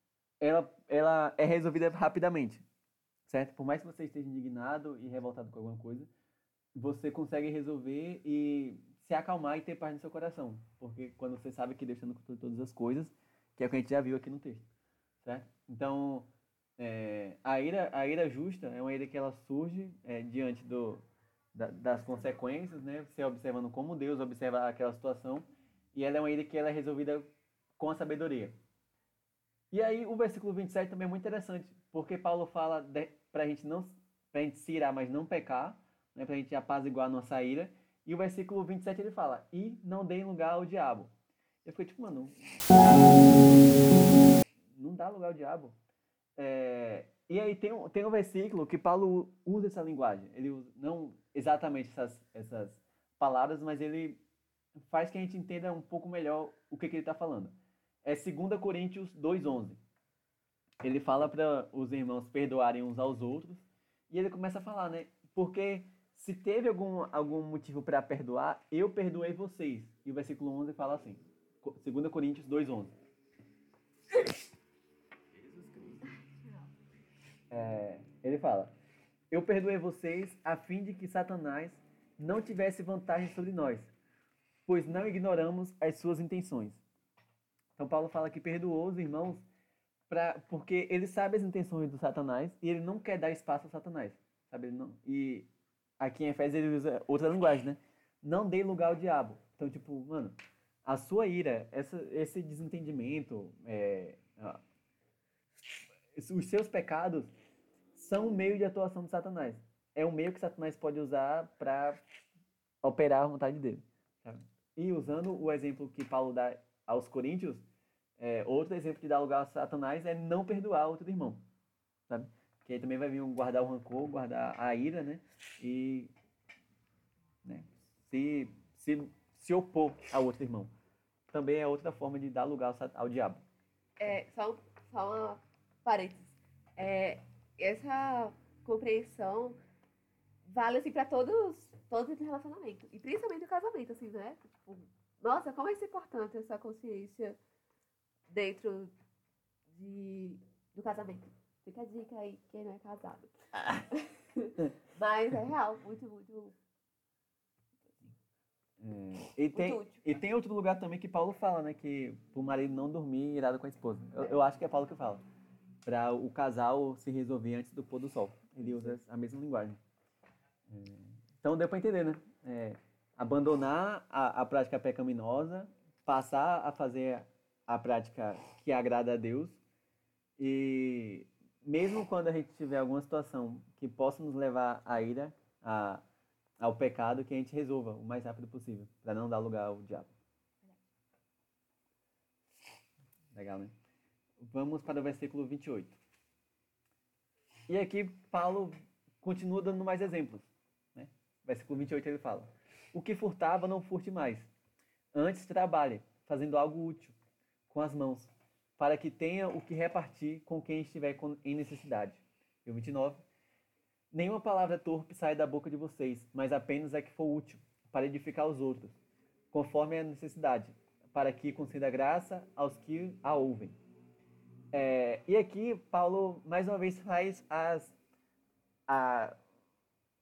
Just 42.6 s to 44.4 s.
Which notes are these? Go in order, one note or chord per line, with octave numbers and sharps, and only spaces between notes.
F#3 F#5
G#5
F#5
C#3
C#4
C#3
C#4
C#3
F#3
C#4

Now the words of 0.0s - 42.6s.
ela, ela é resolvida rapidamente. Certo? Por mais que você esteja indignado e revoltado com alguma coisa, você consegue resolver e se acalmar e ter paz no seu coração. Porque quando você sabe que Deus está no controle de todas as coisas, que é o que a gente já viu aqui no texto. Certo? Então, é, a, ira, a ira justa é uma ira que ela surge é, diante do, da- das consequências, né? Você observando como Deus observa aquela situação, e ela é uma ira que ela é resolvida com a sabedoria. E aí o versículo 27 também é muito interessante, porque Paulo fala para a gente não gente se irar, mas não pecar, né, para a gente apaziguar a nossa ira. E o versículo 27 ele fala: "E não deem lugar ao diabo". Eu fiquei tipo, mano,